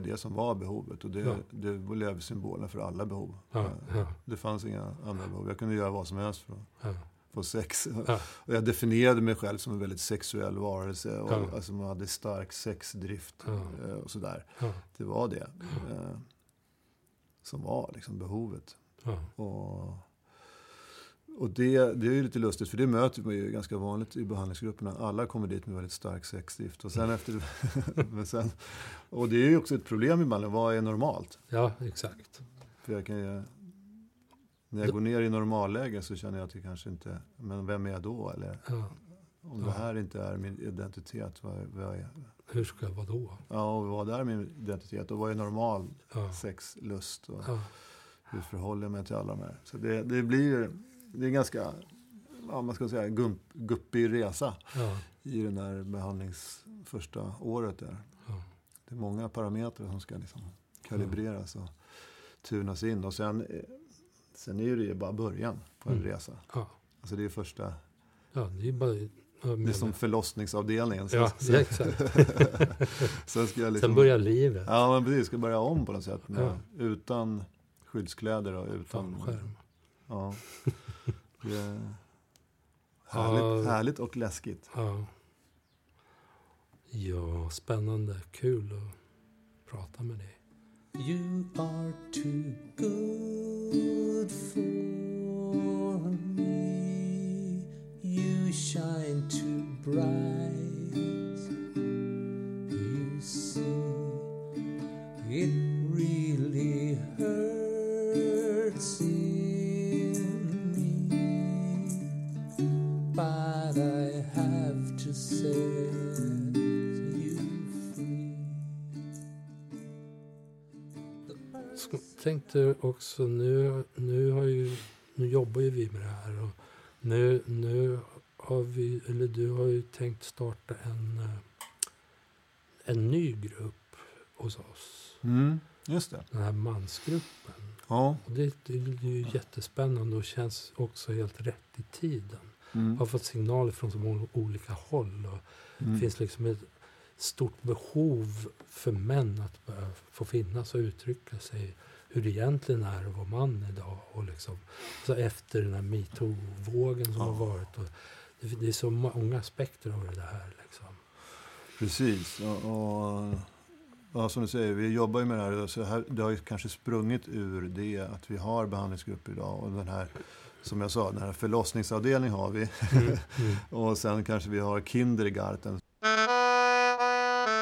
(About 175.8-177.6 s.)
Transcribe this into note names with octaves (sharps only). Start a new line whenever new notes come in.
A3
A3
B3
B3
A3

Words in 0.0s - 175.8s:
det som var behovet och det, Ja. det blev symbolen för alla behov. Ja, ja, Det fanns inga andra behov. Jag kunde göra vad som helst för att få sex. Och jag definierade mig själv som en väldigt sexuell varelse. Och, Ja. Alltså man hade stark sexdrift eh, och sådär. Det var det eh, som var liksom behovet. Och, och det, det är ju lite lustigt, för det möter man ju ganska vanligt i behandlingsgrupperna. Alla kommer dit med väldigt stark sexdrift. Och, sen efter, men sen, och det är ju också ett problem i behandlingen. Vad är normalt? ja exakt. För jag kan ju, när jag går ner i normalläge så känner jag att det kanske inte... Men vem är jag då? Eller Ja. om Ja. det här inte är min identitet, vad, vad är Hur ska jag vara då? Ja, och vad är min identitet? Och vad är normal Ja. sexlust? Och Ja. hur förhåller jag mig till alla de här? Så det, det blir... Det är en ganska, ja, man ska säga, gump, guppig resa Ja. i den här behandlings första året där. Ja. Det är många parametrar som ska liksom kalibreras och tunas in. Och sen, eh, sen är det ju bara början på en Mm. resa. Ja. Alltså det är första, ja, det är bara... det är som förlossningsavdelningen. Sen, Ja, sen, sen ska jag liksom, Sen börjar livet. Ja, men precis. Ska börja om på något sätt. Med, Ja. Utan skyddskläder och utan... Fallskärm. Ja. Är härligt, Ja. härligt och läskigt. Ja. ja, spännande. Kul att prata med dig. You are too good for me. You shine too bright. You see, it really hurts set you free. Så tänkte också, nu, nu, har ju, nu jobbar ju vi med det här. Och nu, nu har vi, eller du har ju tänkt starta en, eh, en ny grupp hos oss. Mm, just det. Den här mansgruppen. Ja. Och det, det är ju jättespännande och känns också helt rätt i tiden. Mm. Har fått signaler från så många olika håll. Och Mm. Det finns liksom ett stort behov för män att få finnas och uttrycka sig hur det egentligen är att vara man idag. Och liksom, så efter den här metoo-vågen som Ja. har varit. Och det, det är så många aspekter av det här. Liksom. Precis. Och, och, ja, som du säger, vi jobbar ju med det här. Så här. Det har ju kanske sprungit ur det att vi har behandlingsgrupper idag. Och den här, som jag sa, den här förlossningsavdelningen har vi. Mm, mm, Och sen kanske vi har Kindergarten